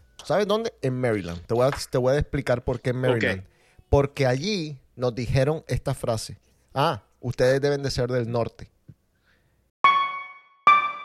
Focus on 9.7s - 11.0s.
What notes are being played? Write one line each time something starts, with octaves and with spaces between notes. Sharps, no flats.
C#6
D6